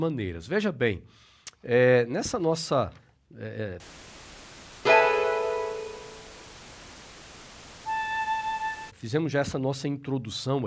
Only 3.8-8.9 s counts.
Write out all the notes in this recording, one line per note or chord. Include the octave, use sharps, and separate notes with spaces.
G#4 A4 B4 C#5 E5 G#5
A5